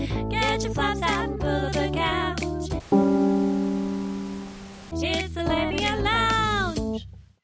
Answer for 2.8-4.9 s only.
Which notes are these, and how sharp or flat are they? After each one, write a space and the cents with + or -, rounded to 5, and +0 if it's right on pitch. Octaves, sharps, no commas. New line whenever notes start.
G3 +0 C#4 +0